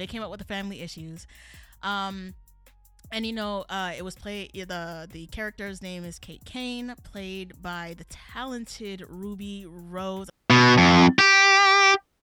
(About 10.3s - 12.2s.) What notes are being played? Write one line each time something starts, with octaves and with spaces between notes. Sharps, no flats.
B2
F2
G4